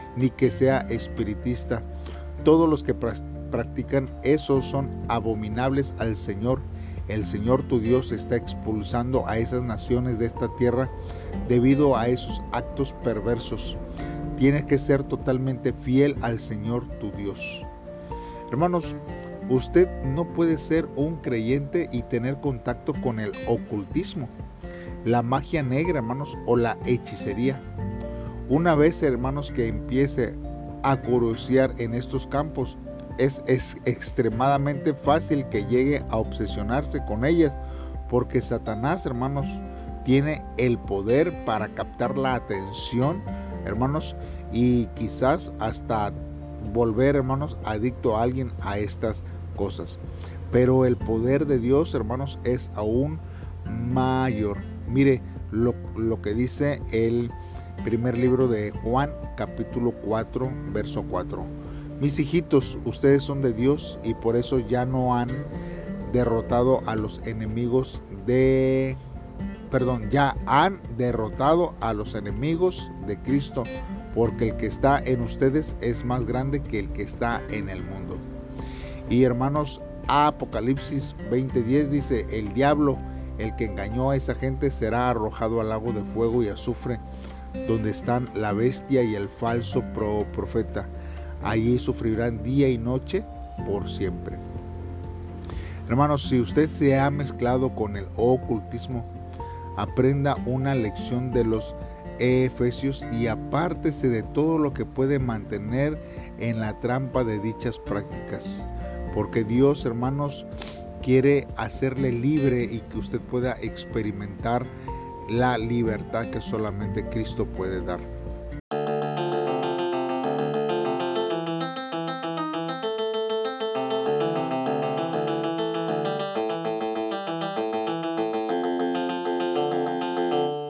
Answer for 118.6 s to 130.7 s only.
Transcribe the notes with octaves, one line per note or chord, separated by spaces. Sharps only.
D2
D2
D2
F3
D2
C3
F3
F3
C3
C3
D2
D2
D2
F3
C3
F3
A3
E3
E3
C4
C4
E3
C4
E3
D#4
E3
C4
A3
A3
A3
A3
C4
A3
C3
A3
D2
E3
C3
C3
D2
C3
E3
D2
E3
E3
A3
E3
D2
G3
G3
A2
E3
A2
A2
A2
G3
E3
G3
A2
A2
E3
E3
A2
A2
F2
F2
F2
F3
F3
F2
F3
D3
F2
F2
F3
F2
D3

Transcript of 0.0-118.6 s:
ni que sea espiritista. Todos los que practican eso son abominables al Señor el Señor tu Dios está expulsando a esas naciones de esta tierra debido a esos actos perversos. Tienes que ser totalmente fiel al Señor tu Dios. Hermanos, usted no puede ser un creyente y tener contacto con el ocultismo, la magia negra, hermanos, o la hechicería. Una vez, hermanos, que empiece a curiosear en estos campos. Es, es extremadamente fácil que llegue a obsesionarse con ellas, porque Satanás, hermanos, tiene el poder para captar la atención, hermanos, y quizás hasta volver, hermanos, adicto a alguien a estas cosas. Pero el poder de Dios, hermanos, es aún mayor. Mire lo, que dice el primer libro de Juan, capítulo 4, verso 4. Mis hijitos, ustedes son de Dios y por eso ya no han derrotado a los enemigos de... Perdón, ya han derrotado a los enemigos de Cristo, porque el que está en ustedes es más grande que el que está en el mundo. Y hermanos, Apocalipsis 20:10 dice, el diablo, el que engañó a esa gente, será arrojado al lago de fuego y azufre, donde están la bestia y el falso profeta. Allí sufrirán día y noche por siempre. Hermanos, si usted se ha mezclado con el ocultismo, aprenda una lección de los Efesios y apártese de todo lo que puede mantener en la trampa de dichas prácticas. Porque Dios, hermanos, quiere hacerle libre y que usted pueda experimentar la libertad que solamente Cristo puede dar.